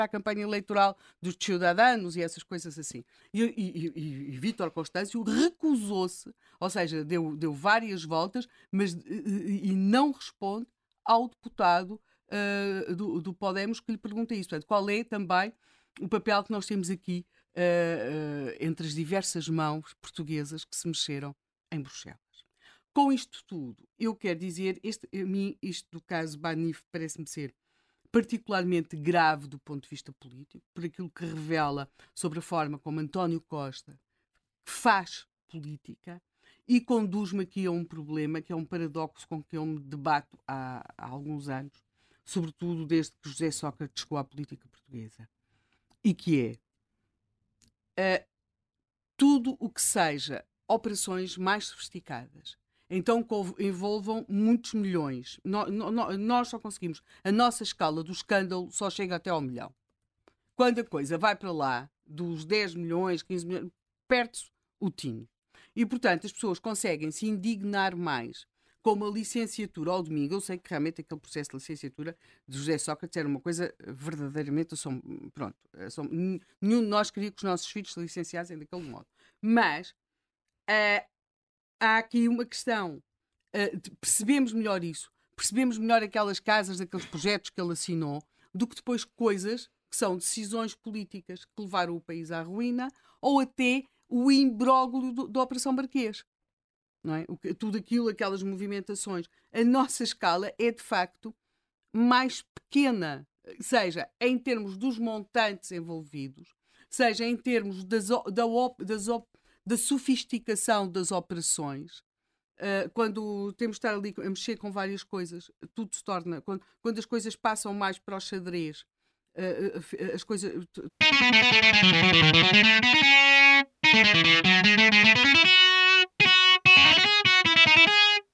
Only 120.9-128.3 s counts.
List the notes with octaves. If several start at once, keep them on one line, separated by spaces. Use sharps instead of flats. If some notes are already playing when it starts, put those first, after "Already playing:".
D#4
C#4
B3
A3
B3
A3
A3
G#3
F#3
E3
F#3
E3
D#3
E3
F#3
G#3
A3
B3
D#4
C#4
D#4
A3
G#3
E3
E3
F#3
G#3
A3
G#3
A3
B3
C#4
E4
F#4
G#4
F#4
F#4
C#4
D#4
E4
F#4
G#4
F#4
E4
E4
D#4
E4
G#4